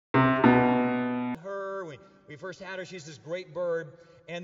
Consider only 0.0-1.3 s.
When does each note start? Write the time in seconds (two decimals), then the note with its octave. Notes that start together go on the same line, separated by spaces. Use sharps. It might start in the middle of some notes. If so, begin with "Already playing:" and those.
0.14 C3
0.44 B2